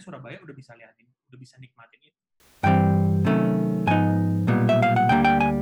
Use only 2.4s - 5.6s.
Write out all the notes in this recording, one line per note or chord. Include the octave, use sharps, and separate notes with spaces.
G2 E3 G3 C4 G5
C3 D#3 F#3 A3 C#4
G#2 F3 B3 D#4 G#5
B1 A#2 G3 B3
E5
F5
F#5
D2 D3 G3 A#3 G5
G5
G#5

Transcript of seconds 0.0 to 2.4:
Surabaya udah bisa liatin, udah bisa nikmatin itu.